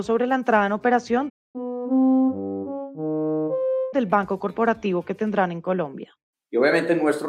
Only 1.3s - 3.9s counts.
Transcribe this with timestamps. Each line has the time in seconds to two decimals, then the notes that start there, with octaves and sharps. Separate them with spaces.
1.55 B3
1.88 C4
2.31 G2
2.66 C#4
2.96 D#3
3.50 C5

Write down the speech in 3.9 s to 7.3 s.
del banco corporativo que tendrán en Colombia. Y obviamente nuestro